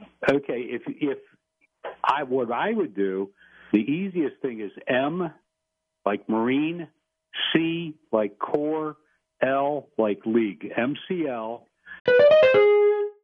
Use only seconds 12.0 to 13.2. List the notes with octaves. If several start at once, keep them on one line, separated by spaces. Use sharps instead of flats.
B4
D5
D#5
C5
G#4